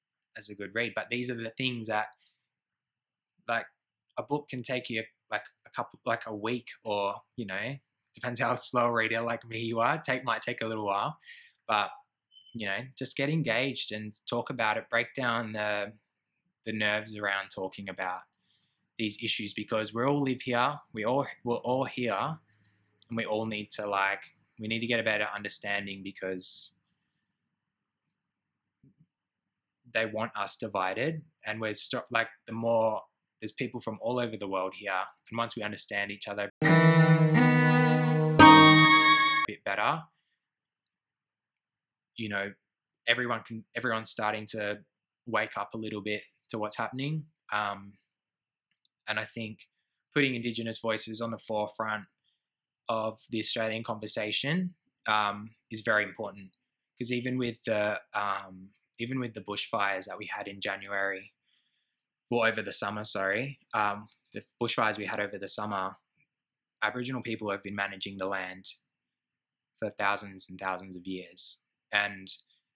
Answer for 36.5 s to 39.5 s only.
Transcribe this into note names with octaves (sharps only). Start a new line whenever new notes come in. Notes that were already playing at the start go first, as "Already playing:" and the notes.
D#3 E3
B3
D#4 C#6 A#6
G#6